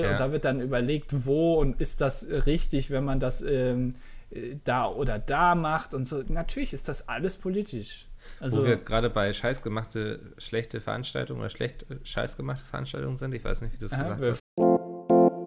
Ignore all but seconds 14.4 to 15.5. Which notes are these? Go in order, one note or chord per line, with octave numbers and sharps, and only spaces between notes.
F3 A3 C4 F4
F3 A3 C4 F4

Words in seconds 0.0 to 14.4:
Ja. Und da wird dann überlegt, wo und ist das richtig, wenn man das ähm, äh, da oder da macht und so. Natürlich ist das alles politisch. Also, Wo wir gerade bei scheißgemachte, schlechte Veranstaltungen oder schlecht äh, scheißgemachte Veranstaltungen sind. Ich weiß nicht, wie du es gesagt hast.